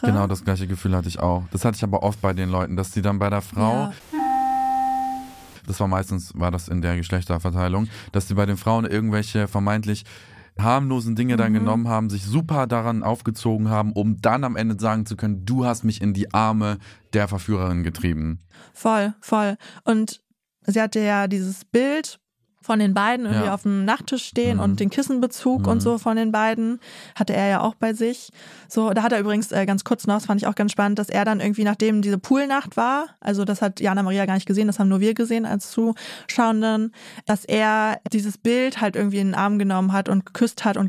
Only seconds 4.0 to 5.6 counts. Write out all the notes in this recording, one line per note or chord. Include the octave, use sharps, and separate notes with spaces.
D#4
C4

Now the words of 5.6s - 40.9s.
das war meistens, war das in der Geschlechterverteilung, dass die bei den Frauen irgendwelche vermeintlich harmlosen Dinge dann Mhm. genommen haben, sich super daran aufgezogen haben, um dann am Ende sagen zu können, du hast mich in die Arme der Verführerin getrieben. Voll, voll. Und sie hatte ja dieses Bild von den beiden irgendwie Ja. auf dem Nachttisch stehen Mhm. und den Kissenbezug und so von den beiden hatte er ja auch bei sich. So, da hat er übrigens äh, ganz kurz noch, das fand ich auch ganz spannend, dass er dann irgendwie, nachdem diese Poolnacht war, also das hat Jana Maria gar nicht gesehen, das haben nur wir gesehen als Zuschauenden, dass er dieses Bild halt irgendwie in den Arm genommen hat und geküsst hat und